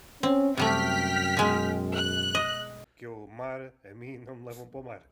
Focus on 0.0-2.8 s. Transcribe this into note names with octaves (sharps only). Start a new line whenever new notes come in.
C4 C#4
F#2 C3 G3 A3 G5 F6 B6
B2 G#3
F#6
D#5